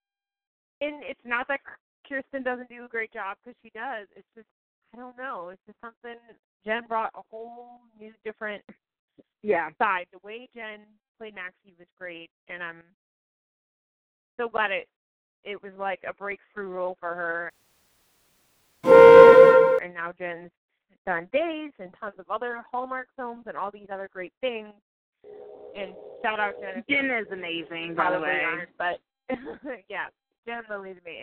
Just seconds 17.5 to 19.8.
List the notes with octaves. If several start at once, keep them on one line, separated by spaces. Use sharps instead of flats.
A#4 C5